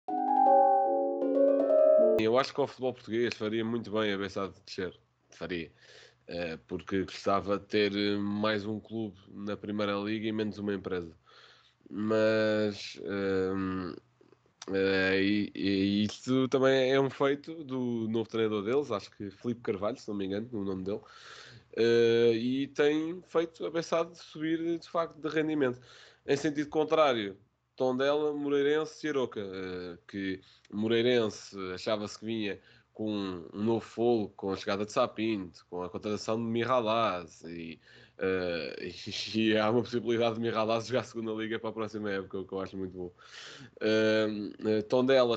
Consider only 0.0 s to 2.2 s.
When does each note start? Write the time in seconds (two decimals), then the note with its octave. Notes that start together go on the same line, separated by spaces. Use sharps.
0.08 C4 D#4 G#4 F#5
0.18 G5
0.28 G#5
0.36 G5
0.46 D4 G4 C#5
0.85 C#4 F4 A4
1.22 C#4 F#4 A4 C5
1.35 C#5
1.48 D5
1.60 D4 G4 E5
1.70 D#5
1.79 D5
1.98 A#3 D4 F4 A4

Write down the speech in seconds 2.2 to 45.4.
eu acho que o futebol português faria muito bem a Bessade de descer. Faria. É, porque gostava de ter mais um clube na Primeira Liga e menos uma empresa. Mas um, é, e, e, isso também é um feito do novo treinador deles, acho que Felipe Carvalho, se não me engano, o nome dele, uh, e tem feito a Bessade subir de facto de rendimento. Em sentido contrário, Tondela, Moreirense e Aroca, uh, que Moreirense achava-se que vinha com um novo fogo, com a chegada de Sapinto, com a contratação de Miralaz e, uh, e, há uma possibilidade de Miralaz jogar a segunda liga para a próxima época, o que eu acho muito bom. Uh, Tondela